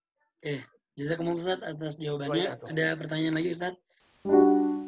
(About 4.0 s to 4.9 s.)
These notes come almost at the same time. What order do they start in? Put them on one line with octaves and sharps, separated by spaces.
G3 D4 F#4